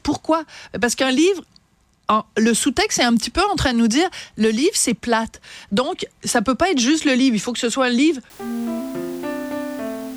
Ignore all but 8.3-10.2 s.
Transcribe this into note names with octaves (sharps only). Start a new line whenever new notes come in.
A#3 G4
E4
C4
F3
D4
D4
A3